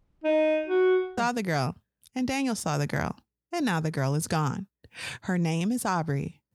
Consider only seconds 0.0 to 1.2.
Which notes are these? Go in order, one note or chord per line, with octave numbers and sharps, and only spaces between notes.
D#4
F#4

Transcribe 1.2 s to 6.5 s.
saw the girl, and Daniel saw the girl, and now the girl is gone. Her name is Aubrey.